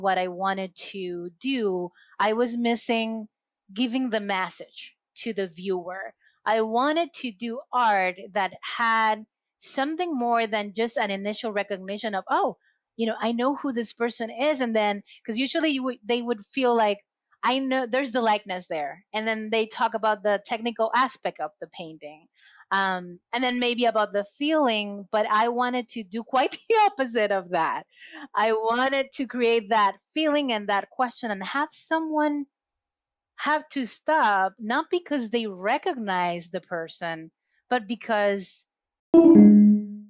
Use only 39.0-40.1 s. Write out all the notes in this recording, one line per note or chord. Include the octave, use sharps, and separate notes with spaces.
E4
D4
G#3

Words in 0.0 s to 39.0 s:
what I wanted to do. I was missing giving the message to the viewer. I wanted to do art that had something more than just an initial recognition of oh you know i know who this person is and then because usually you would, they would feel like i know there's the likeness there and then they talk about the technical aspect of the painting um, and then maybe about the feeling but i wanted to do quite the opposite of that. I wanted to create that feeling and that question and have someone have to stop not because they recognize the person but because